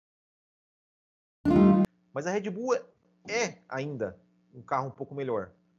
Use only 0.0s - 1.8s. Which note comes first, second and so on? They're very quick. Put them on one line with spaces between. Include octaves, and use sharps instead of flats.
D4 A3 F4 D#4 G3